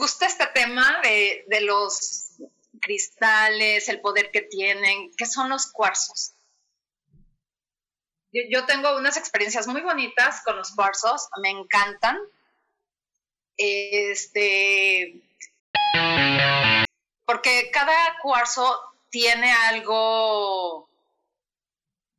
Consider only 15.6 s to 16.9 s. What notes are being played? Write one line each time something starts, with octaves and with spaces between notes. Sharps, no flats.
G#5
E3
C#3
C#3
A2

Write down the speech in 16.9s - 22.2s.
porque cada cuarzo tiene algo